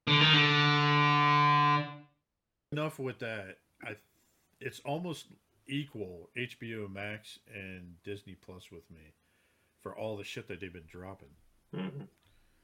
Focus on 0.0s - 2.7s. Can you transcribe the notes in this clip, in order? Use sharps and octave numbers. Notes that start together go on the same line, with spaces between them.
D3
D#3
D3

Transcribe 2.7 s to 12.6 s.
enough with that. I, it's almost equal HBO Max and Disney Plus with me for all the shit that they've been dropping. Mhm.